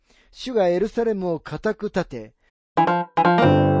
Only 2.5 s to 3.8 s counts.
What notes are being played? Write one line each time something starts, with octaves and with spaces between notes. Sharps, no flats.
E3
F3
E3
F3
A#3
G1 G2 D3 C4